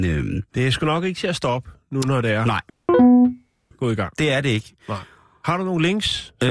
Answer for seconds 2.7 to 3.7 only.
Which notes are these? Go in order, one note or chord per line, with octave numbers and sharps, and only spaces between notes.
F4
B4
B3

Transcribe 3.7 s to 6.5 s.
gået i gang. det er det ikke. Nej. Har du nogle links, så øh...